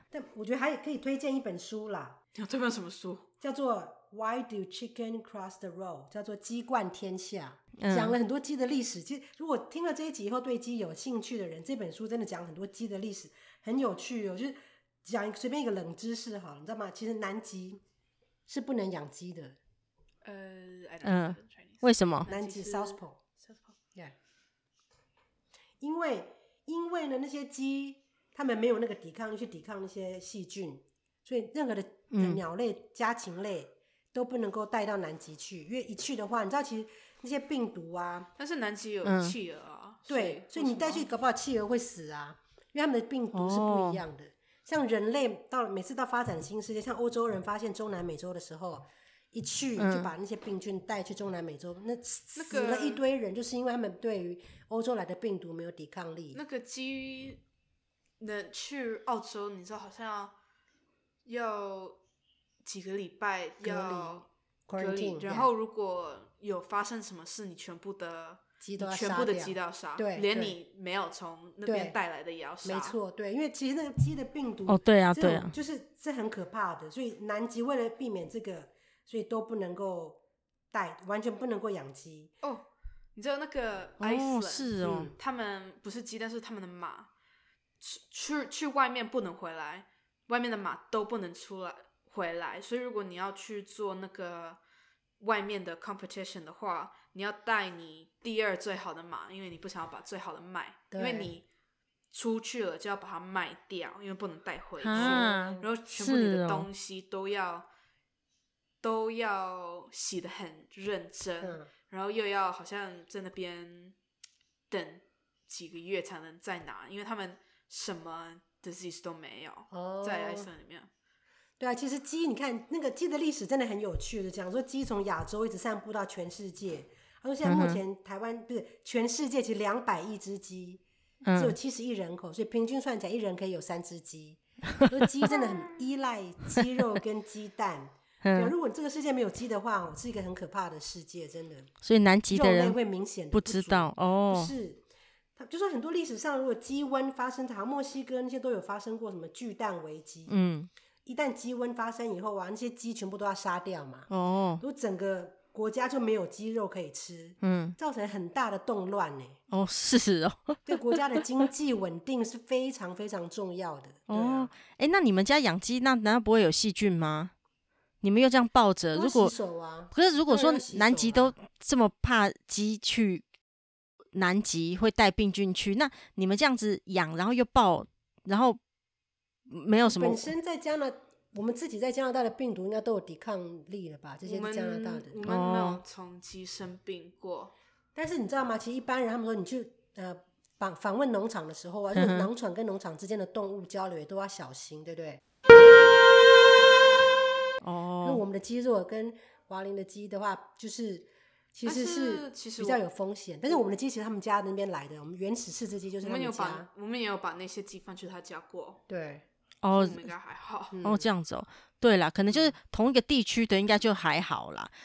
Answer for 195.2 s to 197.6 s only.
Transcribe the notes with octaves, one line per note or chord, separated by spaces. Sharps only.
A#4 C5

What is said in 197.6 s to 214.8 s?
哦。那我们的鸡如果跟华林的鸡的话，就是其实是其实比较有风险。但，是我们的鸡其实他们家那边来的，我们原始四只鸡就是他们家。我们有把我们也有把那些鸡放去他家过。对。哦，应该还好。哦，这样子哦。对啦，可能就是同一个地区的，应该就还好啦。